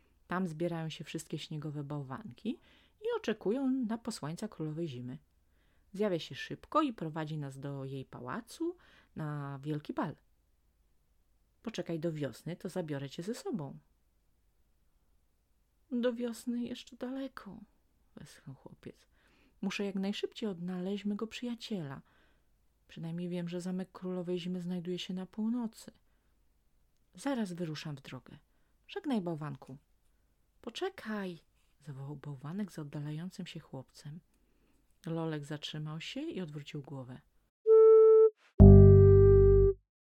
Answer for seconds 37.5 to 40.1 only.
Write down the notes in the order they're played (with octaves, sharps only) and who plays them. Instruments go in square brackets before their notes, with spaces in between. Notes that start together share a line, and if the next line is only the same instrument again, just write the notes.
[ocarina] A4
[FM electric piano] G1 [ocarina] G4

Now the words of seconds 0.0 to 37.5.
Tam zbierają się wszystkie śniegowe bałwanki i oczekują na posłańca królowej zimy. Zjawia się szybko i prowadzi nas do jej pałacu na wielki bal. Poczekaj do wiosny, to zabiorę cię ze sobą. Do wiosny jeszcze daleko, westchnął chłopiec. Muszę jak najszybciej odnaleźć mego przyjaciela. Przynajmniej wiem, że zamek królowej zimy znajduje się na północy. Zaraz wyruszam w drogę. Żegnaj, bałwanku. Poczekaj, zawołał bałwanek z oddalającym się chłopcem. Lolek zatrzymał się i odwrócił głowę.